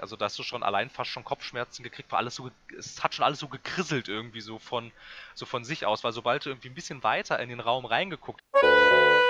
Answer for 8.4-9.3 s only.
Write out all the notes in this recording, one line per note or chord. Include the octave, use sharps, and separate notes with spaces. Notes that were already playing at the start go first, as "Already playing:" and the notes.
C#5
D2 B4
D2